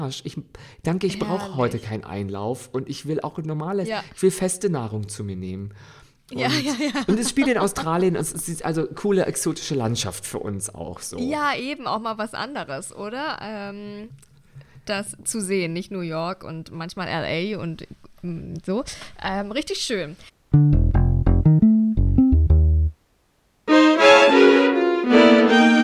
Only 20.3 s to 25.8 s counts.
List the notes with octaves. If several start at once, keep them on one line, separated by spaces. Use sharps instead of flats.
D3
E1
F1
F1
D#3
A3
F#1
C4
D#2
D#2
D#4 C5
E4 G#4 C#5 F5 G#5 A5
C#4 F#4 G#4 A#4 B4
F4
A#3 B3 E4 A4 D5
A#3 D#4 G5